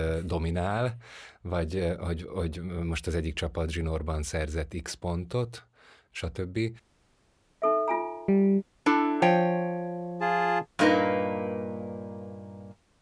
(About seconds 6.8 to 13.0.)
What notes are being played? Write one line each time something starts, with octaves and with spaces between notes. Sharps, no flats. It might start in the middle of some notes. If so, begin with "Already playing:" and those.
D#4 A4 E5
F4 G#5 A#5
G3
D4 E4 A4
F3 C#5 G5
F4 G#4 A5
G2 A#2 A#3 D#4 B4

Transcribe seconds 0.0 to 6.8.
dominál, vagy hogy, hogy most az egyik csapat zsinórban szerzett x pontot, stb.